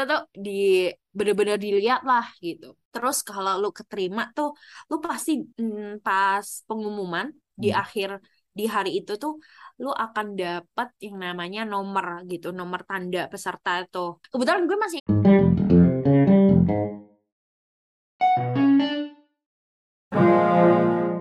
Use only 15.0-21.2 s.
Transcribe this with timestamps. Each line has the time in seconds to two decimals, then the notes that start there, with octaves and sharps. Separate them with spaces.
15.09 G#2
15.25 G3
15.39 F1
15.57 D#1
15.70 F2
15.83 C3
16.05 C#3
16.27 G3
16.49 F1
16.69 G#2
18.21 F#5
18.37 B2
18.55 C#4
18.80 D4
20.14 A#2 F3 G#3